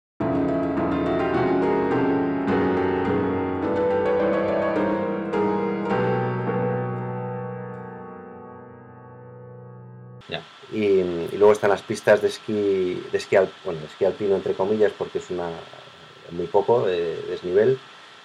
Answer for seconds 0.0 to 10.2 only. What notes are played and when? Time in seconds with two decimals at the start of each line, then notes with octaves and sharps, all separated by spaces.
0.20 E2 C#3 F3 A3 E4
0.35 D#4
0.48 E4
0.63 E4
0.77 E2 C#3 F3 A3 E4
0.91 D#4 F4
1.06 E4 F#4
1.19 F4 G4
1.33 C3 F3 G#3 C#4 E4 F#4
1.62 G#4 A#4
1.90 C3 F3 G#3 C#4 G4 A4
2.47 F#2 D#3 F#3 A#3 F#4 G#4
2.77 G4 A4
3.05 F#2 D#3 F#3 A#3 G#4 A#4
3.62 G2 E3 A3 D4 A4 B4
3.76 A4 B4
3.90 G4 A4
4.05 B4 C#5
4.19 G2 E3 A3 D4 C5 D5
4.33 C#5 D#5
4.48 D5 E5
4.62 C#5 D#5
4.76 G#2 E3 G3 A#3 A#4 C5
5.33 G#2 E3 G3 A#3 G#4 A#4
5.85 A#4
5.90 B2 F#3 A#3 G4 A4
6.47 B2 F#3 A#3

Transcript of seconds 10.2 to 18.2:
Y, luego están las pistas de esquí, de esquí, al- bueno, esquí alpino entre comillas, porque es una muy poco de desnivel,